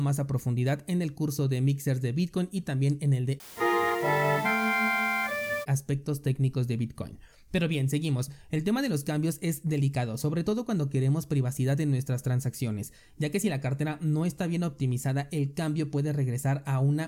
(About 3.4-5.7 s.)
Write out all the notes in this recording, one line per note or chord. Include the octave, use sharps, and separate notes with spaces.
F4 G#4 A#4
D3 G3 A4 E5
A3 F5 G5 C6
D5